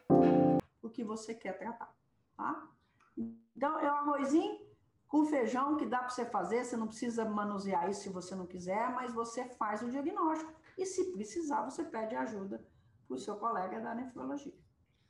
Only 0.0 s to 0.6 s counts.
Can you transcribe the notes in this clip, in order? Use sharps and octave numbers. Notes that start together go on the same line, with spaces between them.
D3 F3 C4 G4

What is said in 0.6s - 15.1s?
o que você quer tratar, tá? Então, é o arrozinho, com feijão que dá para você fazer, você não precisa manusear isso se você não quiser, mas você faz o diagnóstico e se precisar, você pede ajuda para o seu colega da nefrologia.